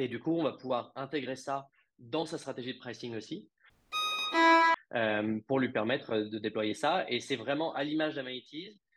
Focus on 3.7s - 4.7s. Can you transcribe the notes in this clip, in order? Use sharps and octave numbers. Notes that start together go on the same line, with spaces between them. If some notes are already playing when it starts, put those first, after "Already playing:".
D#6
E4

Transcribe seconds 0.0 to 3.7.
Et du coup, on va pouvoir intégrer ça dans sa stratégie de pricing aussi